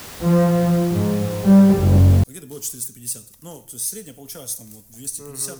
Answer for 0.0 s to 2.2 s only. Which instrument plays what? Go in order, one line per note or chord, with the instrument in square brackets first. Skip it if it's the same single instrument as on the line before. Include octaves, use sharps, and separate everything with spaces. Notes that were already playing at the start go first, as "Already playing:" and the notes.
[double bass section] F3
G#2
G3
F#1